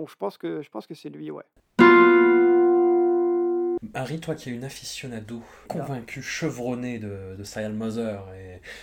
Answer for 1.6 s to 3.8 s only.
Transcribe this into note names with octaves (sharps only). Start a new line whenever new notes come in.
B3 F4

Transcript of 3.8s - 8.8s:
Harry, toi qui es une aficionado convaincue, chevronnée de, de Serial Mother et,